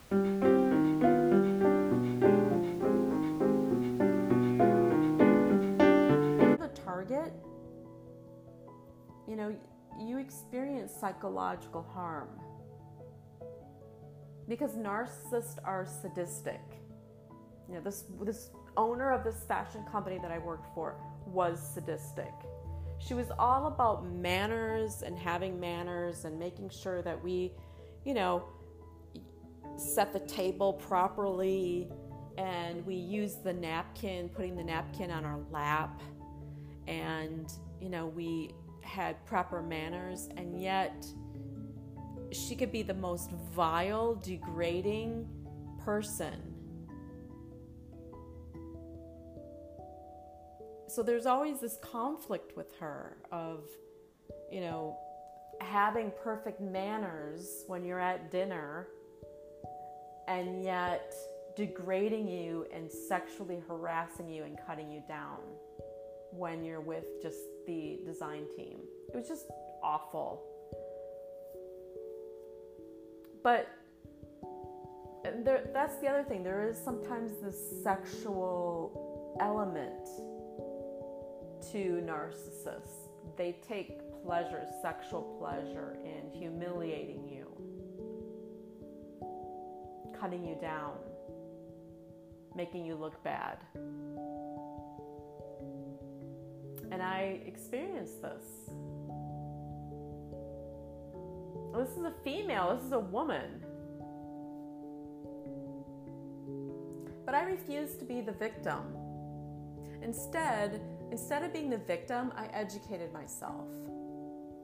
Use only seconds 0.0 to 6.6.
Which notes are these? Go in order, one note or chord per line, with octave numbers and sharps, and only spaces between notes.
G3
C4 G4
D#3
B3 F4
G3
D4 G4
B2
G#3 D4 G4
F3
G#3 C4 G4
D#3
G#3 C4 G4
B2
G3 D4 G4
B2
G#3 B3 F4
D#3
G#3 B3 D4
G3
D4 G4
D3
G#3 B3 D4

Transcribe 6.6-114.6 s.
the target, you know, you experience psychological harm because narcissists are sadistic. You know, this this owner of this fashion company that I worked for was sadistic. She was all about manners and having manners and making sure that we, you know, set the table properly and we use the napkin, putting the napkin on our lap and you know, we had proper manners and yet she could be the most vile, degrading person. So there's always this conflict with her of, you know, having perfect manners when you're at dinner and yet degrading you and sexually harassing you and cutting you down when you're with just the design team. It was just awful. But there, that's the other thing. There is sometimes this sexual element to narcissists. They take pleasure, sexual pleasure, in humiliating you, cutting you down, making you look bad. And I experienced this. This is a female, this is a woman. But I refused to be the victim. Instead, instead of being the victim, I educated myself.